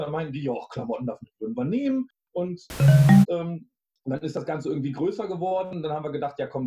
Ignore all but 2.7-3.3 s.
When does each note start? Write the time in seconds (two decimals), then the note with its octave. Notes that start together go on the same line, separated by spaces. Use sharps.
2.80 C#3
2.88 D#3
3.09 G3